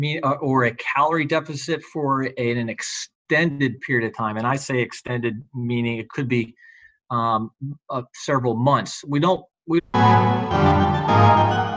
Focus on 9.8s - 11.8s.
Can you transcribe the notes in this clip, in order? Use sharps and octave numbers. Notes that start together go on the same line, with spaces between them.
A2 F#3 B3 G#5
F2 D3 G3 G5
A5
G5
A5
G#2 F3 A#3 D#4 G#5
G#5
G5
F#5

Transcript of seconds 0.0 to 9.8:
uh, or a calorie deficit for a, an extended period of time. And I say extended meaning it could be um, uh, several months. We don't we